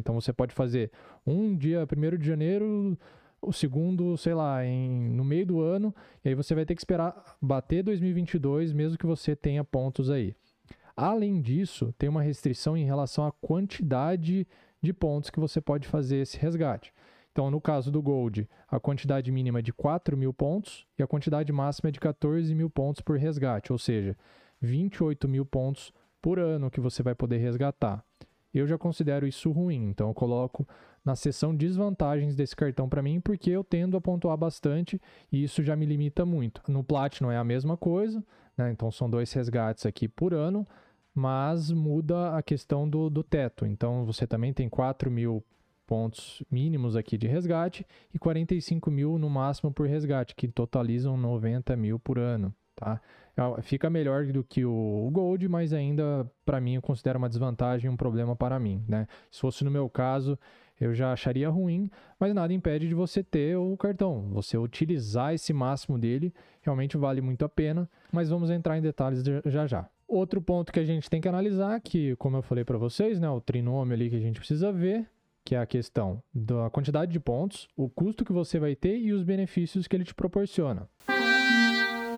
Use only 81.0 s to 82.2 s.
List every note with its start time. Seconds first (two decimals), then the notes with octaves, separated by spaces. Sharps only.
81.08 C4 G4
81.19 A#3
81.30 C4
81.49 A#3